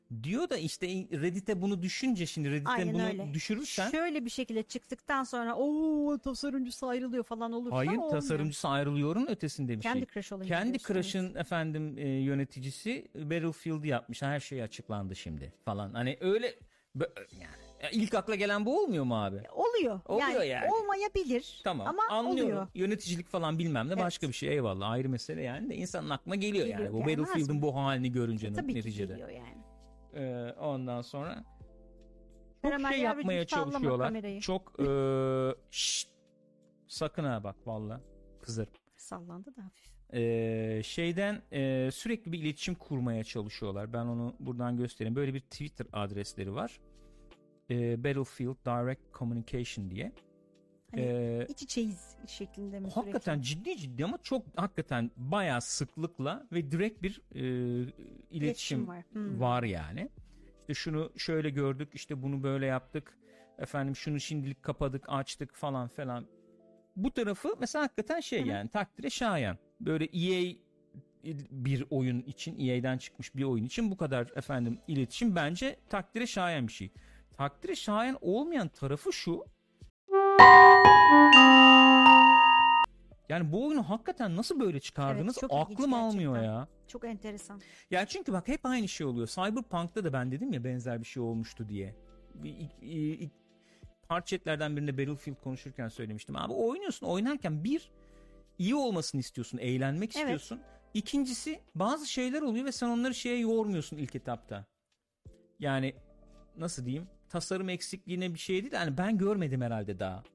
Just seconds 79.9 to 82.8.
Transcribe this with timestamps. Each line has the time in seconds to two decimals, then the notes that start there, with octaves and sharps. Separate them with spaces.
80.11 G4
80.39 F#5 B5 C6 A#6
80.85 G#5 B5
81.09 D4
81.33 C4 D#6 F7
82.06 A#5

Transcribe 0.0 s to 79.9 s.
Diyor da işte Reddit'e bunu düşünce şimdi Reddit'e Aynen bunu öyle. düşürürsen Şöyle bir şekilde çıktıktan sonra o tasarımcısı ayrılıyor falan olursa Hayır olmuyor. tasarımcısı ayrılıyorun ötesinde bir Kendi şey. Crush Kendi Crush'ın efendim e, yöneticisi Battlefield'i yapmış. Her şey açıklandı şimdi falan. Hani öyle yani ya ilk akla gelen bu olmuyor mu abi? Oluyor. Oluyor yani. Olmayabilir. Tamam Ama anlıyorum. oluyor. Yöneticilik falan bilmem ne Evet. başka bir şey eyvallah ayrı mesele yani de insanın aklına geliyor, yani. Geliyor, Bu gelmez Battlefield'ın bu halini görünce Tabii ki neticede. geliyor yani. Ee, ondan sonra çok Karamel şey yapmaya çalışıyorlar. kamerayı. Çok e, şşt, sakın ha bak valla kızarım. Sallandı da hafif. Ee, şeyden e, sürekli bir iletişim kurmaya çalışıyorlar. Ben onu buradan göstereyim. Böyle bir Twitter adresleri var. Ee, Battlefield Direct Communication diye. Hani Ee, İç içeyiz şeklinde mi hakikaten ciddi ciddi ama çok hakikaten bayağı sıklıkla ve direkt bir e, iletişim, İletişim var. Hmm. var yani. İşte şunu şöyle gördük, işte bunu böyle yaptık. Efendim şunu şimdilik kapadık, açtık falan falan. Bu tarafı mesela hakikaten şey Hı hı. yani takdire şayan. Böyle EA bir oyun için EA'den çıkmış bir oyun için bu kadar efendim iletişim bence takdire şayan bir şey. Takdire şayan olmayan tarafı şu.